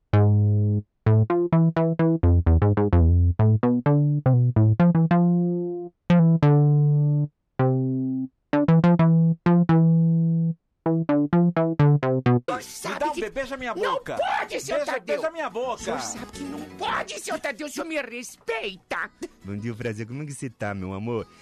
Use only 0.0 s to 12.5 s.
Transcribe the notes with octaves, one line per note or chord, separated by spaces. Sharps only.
G#2
A2
F3
E3
E3
E3
F2
E2
G#2
G#2
F2
E2
F2
A2
B2
D3
C3
B2
A2
F3
E3
F3
F3
E3
D3
C3
D3
E3
F3
E3
F3
E3
E3
D3
F3
E3
D3
C3
B2